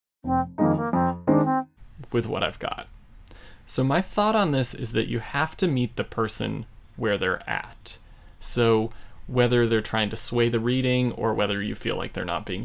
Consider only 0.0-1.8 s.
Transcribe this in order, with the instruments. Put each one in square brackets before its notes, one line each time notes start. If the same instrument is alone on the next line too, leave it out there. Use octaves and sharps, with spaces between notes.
[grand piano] F1 [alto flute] C4
[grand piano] F2 D#3 G#3 D#4 [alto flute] A#3
[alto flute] A#3
[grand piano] F2 [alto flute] C4
[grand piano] D#3 G#3 C4 D#4 [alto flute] D4
[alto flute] C4